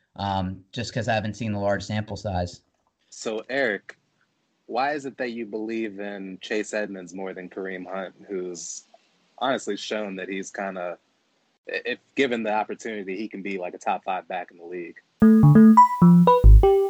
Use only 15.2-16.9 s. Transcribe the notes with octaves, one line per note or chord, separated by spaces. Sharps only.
A3
D3
A3
B5
F3
B4
G#1
G4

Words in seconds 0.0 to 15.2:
um, just because I haven't seen the large sample size. So, Eric, why is it that you believe in Chase Edmonds more than Kareem Hunt, who's honestly shown that he's kind of, if given the opportunity, he can be like a top five back in the league?